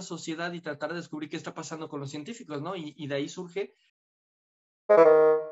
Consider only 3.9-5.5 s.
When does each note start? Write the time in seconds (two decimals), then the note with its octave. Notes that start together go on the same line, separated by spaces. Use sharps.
4.89 G#3
4.97 E3
5.04 D#3